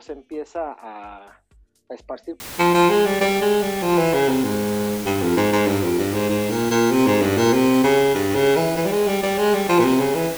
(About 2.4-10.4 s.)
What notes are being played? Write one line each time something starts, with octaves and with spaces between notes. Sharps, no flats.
F3
F3
G#3
G3
G3
G#3
G3
F3
E3
C#3
C3
G#2
G2
F2
G#2
G#2
G2
F2
G2
G#2
G#2
A#2
A#2
C3
G#2
G2
A#2
C3
C#3
G2
C#3
E3
E3
G3
G#3
G3
G3
G#3
G3
F3
A#2
C3
C#3
E3